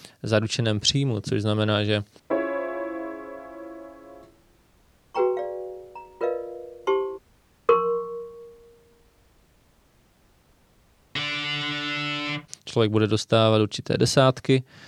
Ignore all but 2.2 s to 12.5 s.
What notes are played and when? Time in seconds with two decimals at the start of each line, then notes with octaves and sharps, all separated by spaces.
2.30 C#4 E4 F4 G#4 C5 C#5
5.15 F#4 G#4 B4 G5 A#5 C#6
5.37 D5 F5
5.95 A#5
6.21 F4 A#4 B4 D5 D#5 F5
6.87 E4 G4 C5 A5 C6 C#6
7.69 A#4 C6 C#6
11.16 D3 D5